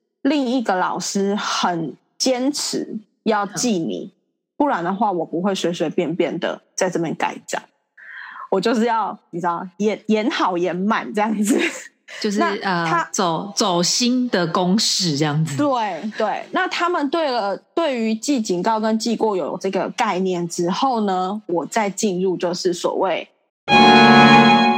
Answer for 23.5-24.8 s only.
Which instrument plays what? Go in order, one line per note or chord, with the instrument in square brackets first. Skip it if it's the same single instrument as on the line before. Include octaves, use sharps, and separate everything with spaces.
[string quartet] D2 F4 C#5 [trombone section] D3 F#3 [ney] A#3 [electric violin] G#5